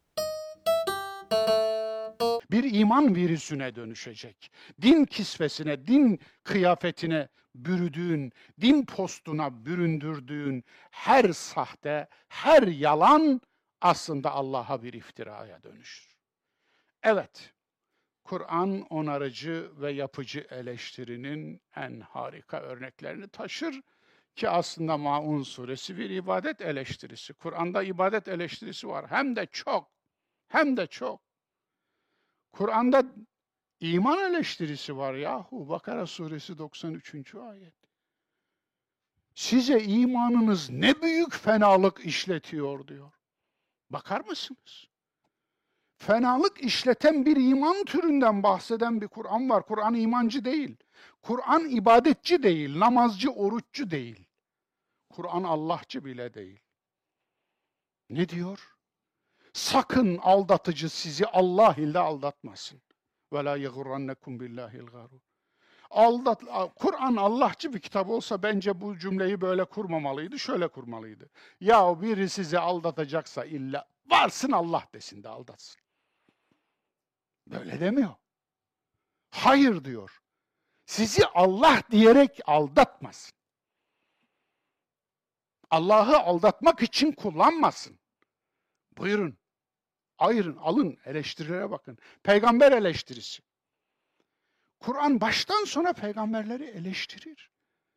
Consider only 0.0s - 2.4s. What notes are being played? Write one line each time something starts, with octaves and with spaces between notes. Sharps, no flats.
D#5
E5
G4
A3
A3
A#3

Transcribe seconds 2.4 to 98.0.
Bir iman virüsüne dönüşecek. Din kisvesine, din kıyafetine bürüdüğün, din postuna büründürdüğün her sahte, her yalan aslında Allah'a bir iftiraya dönüşür. Evet, Kur'an onarıcı ve yapıcı eleştirinin en harika örneklerini taşır ki aslında Maun suresi bir ibadet eleştirisi. Kur'an'da ibadet eleştirisi var. Hem de çok. Hem de çok. Kur'an'da iman eleştirisi var yahu. Bakara suresi 93. ayet. Size imanınız ne büyük fenalık işletiyor diyor. Bakar mısınız? Fenalık işleten bir iman türünden bahseden bir Kur'an var. Kur'an imancı değil. Kur'an ibadetçi değil, namazcı, oruççu değil. Kur'an Allahçı bile değil. Ne diyor? Sakın aldatıcı sizi Allah ile aldatmasın. Ve la yegurrannekum billahil garur. Aldat Kur'an Allahçı bir kitap olsa bence bu cümleyi böyle kurmamalıydı, şöyle kurmalıydı. Ya biri sizi aldatacaksa illa varsın Allah desin de aldatsın. Böyle demiyor. Hayır diyor. Sizi Allah diyerek aldatmasın. Allah'ı aldatmak için kullanmasın. Buyurun. Ayırın, alın, eleştirilere bakın. Peygamber eleştirisi. Kur'an baştan sona peygamberleri eleştirir.